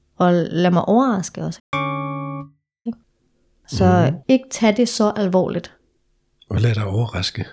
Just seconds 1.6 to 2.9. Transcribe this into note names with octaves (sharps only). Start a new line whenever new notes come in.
D3 C#4 C#6 D6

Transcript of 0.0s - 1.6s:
og lade mig overraske også.